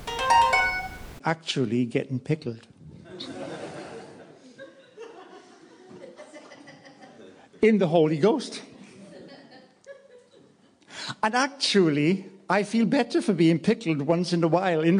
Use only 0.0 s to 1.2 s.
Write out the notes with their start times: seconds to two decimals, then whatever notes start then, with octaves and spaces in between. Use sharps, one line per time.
0.07 A#4
0.19 C5
0.30 A#5
0.41 C5
0.53 F#5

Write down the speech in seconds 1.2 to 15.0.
actually getting pickled. in the Holy Ghost. And actually, I feel better for being pickled once in a while, in